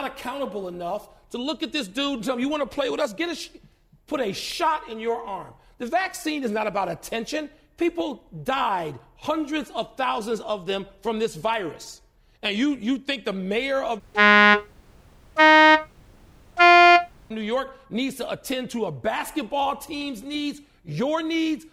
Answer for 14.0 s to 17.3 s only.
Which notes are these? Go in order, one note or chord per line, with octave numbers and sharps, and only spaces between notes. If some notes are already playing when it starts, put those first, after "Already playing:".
G#3
D#4
F4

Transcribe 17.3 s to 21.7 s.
New York needs to attend to a basketball team's needs, your needs,